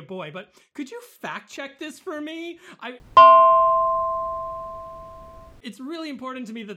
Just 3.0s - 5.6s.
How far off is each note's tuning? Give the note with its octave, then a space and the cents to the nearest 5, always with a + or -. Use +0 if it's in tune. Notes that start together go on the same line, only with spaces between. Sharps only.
E5 +0 C6 +0